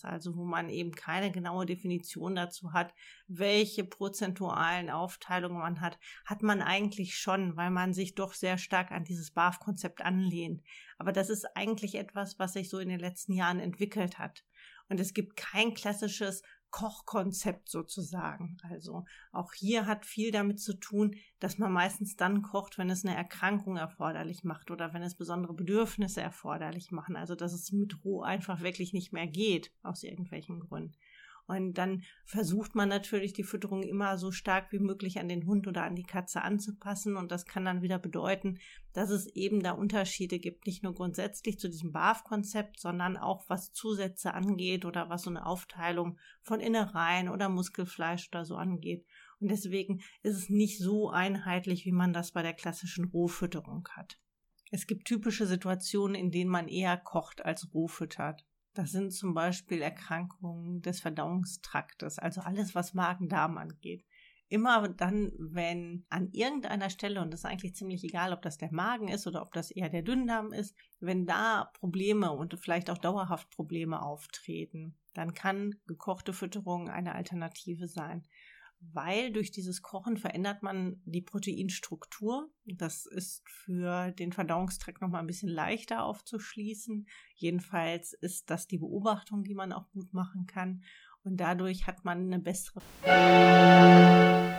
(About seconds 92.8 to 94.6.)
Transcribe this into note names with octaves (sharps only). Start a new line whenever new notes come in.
F3 A4 C#5 F#5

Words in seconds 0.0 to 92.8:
also wo man eben keine genaue Definition dazu hat, welche prozentualen Aufteilungen man hat, hat man eigentlich schon, weil man sich doch sehr stark an dieses BAF-Konzept anlehnt. Aber das ist eigentlich etwas, was sich so in den letzten Jahren entwickelt hat. Und es gibt kein klassisches Kochkonzept sozusagen. Also auch hier hat viel damit zu tun, dass man meistens dann kocht, wenn es eine Erkrankung erforderlich macht oder wenn es besondere Bedürfnisse erforderlich machen. Also dass es mit Roh einfach wirklich nicht mehr geht aus irgendwelchen Gründen. Und dann versucht man natürlich die Fütterung immer so stark wie möglich an den Hund oder an die Katze anzupassen. Und das kann dann wieder bedeuten, dass es eben da Unterschiede gibt, nicht nur grundsätzlich zu diesem BAF-Konzept, sondern auch was Zusätze angeht oder was so eine Aufteilung von Innereien oder Muskelfleisch oder so angeht. Und deswegen ist es nicht so einheitlich, wie man das bei der klassischen Rohfütterung hat. Es gibt typische Situationen, in denen man eher kocht als roh füttert. Das sind zum Beispiel Erkrankungen des Verdauungstraktes, also alles, was Magen-Darm angeht. Immer dann, wenn an irgendeiner Stelle, und das ist eigentlich ziemlich egal, ob das der Magen ist oder ob das eher der Dünndarm ist, wenn da Probleme und vielleicht auch dauerhaft Probleme auftreten, dann kann gekochte Fütterung eine Alternative sein. Weil durch dieses Kochen verändert man die Proteinstruktur. Das ist für den Verdauungstrakt nochmal ein bisschen leichter aufzuschließen. Jedenfalls ist das die Beobachtung, die man auch gut machen kann. Und dadurch hat man eine bessere